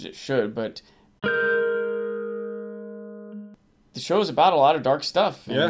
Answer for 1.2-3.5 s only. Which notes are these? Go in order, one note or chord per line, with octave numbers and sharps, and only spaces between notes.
G#3 A#4 G6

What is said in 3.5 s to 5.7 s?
the show is about a lot of dark stuff, and Yeah.